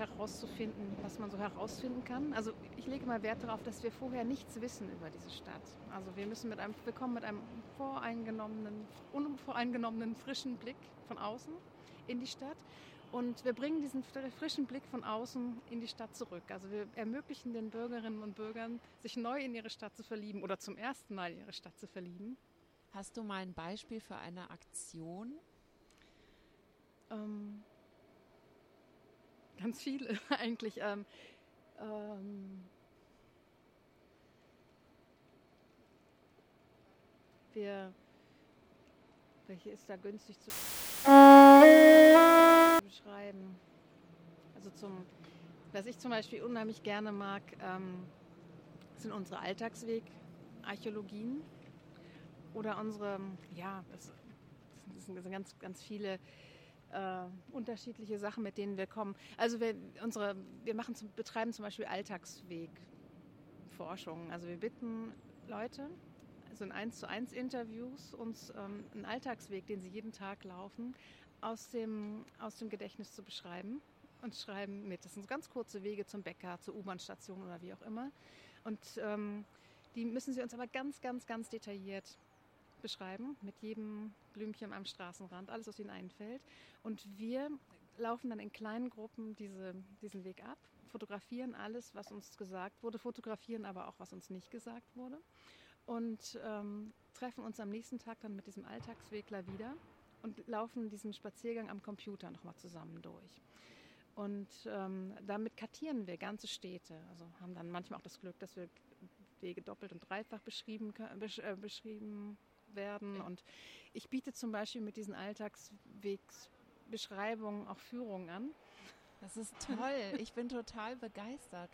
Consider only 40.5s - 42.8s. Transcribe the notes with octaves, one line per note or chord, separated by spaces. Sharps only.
C#4
D#4
E4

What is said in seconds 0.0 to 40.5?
herauszufinden, was man so herausfinden kann. Also ich lege mal Wert darauf, dass wir vorher nichts wissen über diese Stadt. Also wir müssen mit einem, wir kommen mit einem voreingenommenen, unvoreingenommenen frischen Blick von außen in die Stadt und wir bringen diesen frischen Blick von außen in die Stadt zurück. Also wir ermöglichen den Bürgerinnen und Bürgern, sich neu in ihre Stadt zu verlieben oder zum ersten Mal in ihre Stadt zu verlieben. Hast du mal ein Beispiel für eine Aktion? Ähm, ganz viele eigentlich. Ähm, ähm, wir, welche ist da günstig zu